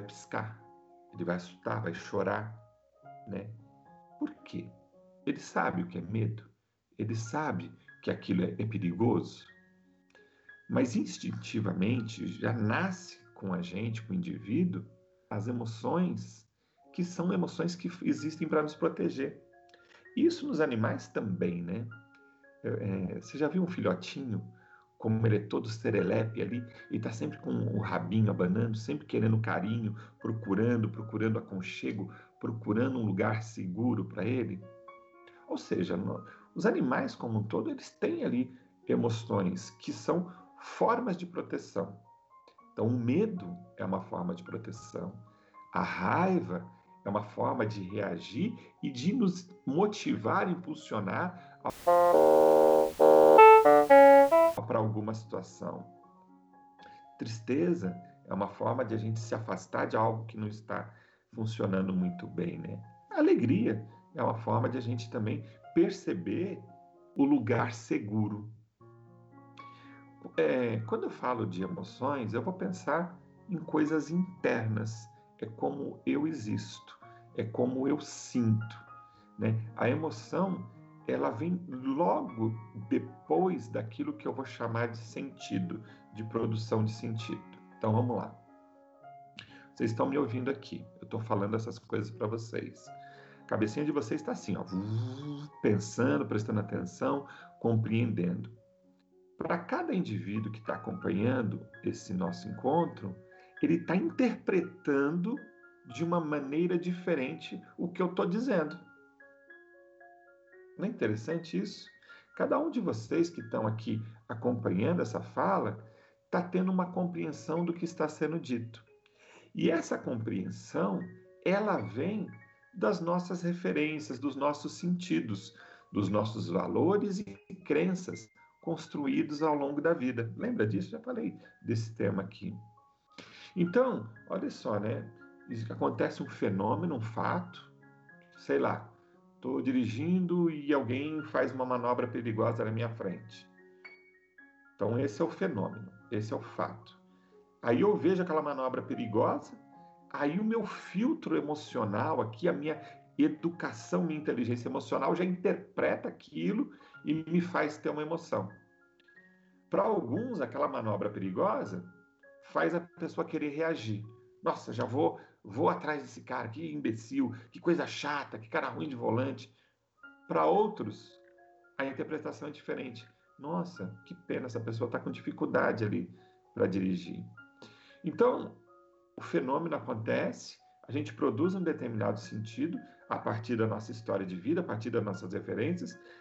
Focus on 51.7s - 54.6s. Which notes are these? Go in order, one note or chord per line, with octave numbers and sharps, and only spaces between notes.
F3
D#2
D#2
A4
D3
C#4
E4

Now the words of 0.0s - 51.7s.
piscar, ele vai assustar, vai chorar, né? Por quê? Ele sabe o que é medo, ele sabe que aquilo é, é perigoso, mas instintivamente já nasce com a gente, com o indivíduo, as emoções que são emoções que existem para nos proteger. Isso nos animais também, né? É, você já viu um filhotinho como ele é todo serelepe ali, e está sempre com o rabinho abanando, sempre querendo carinho, procurando, procurando aconchego, procurando um lugar seguro para ele. Ou seja, os animais como um todo, eles têm ali emoções que são formas de proteção. Então, o medo é uma forma de proteção. A raiva é uma forma de reagir e de nos motivar, impulsionar